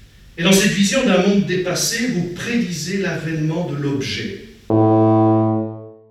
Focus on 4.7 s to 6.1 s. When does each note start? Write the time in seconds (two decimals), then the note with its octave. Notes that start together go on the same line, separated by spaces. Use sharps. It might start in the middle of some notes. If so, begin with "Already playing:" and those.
Already playing: A2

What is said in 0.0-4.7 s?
et dans cette vision d'un monde dépassé, vous prédisez l'avènement de l'objet,